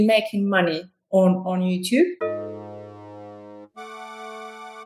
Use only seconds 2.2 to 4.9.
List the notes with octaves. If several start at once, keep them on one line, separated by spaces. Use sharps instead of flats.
G#2 F4 A4 D#5
A3 F#5 D6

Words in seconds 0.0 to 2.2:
making money on on YouTube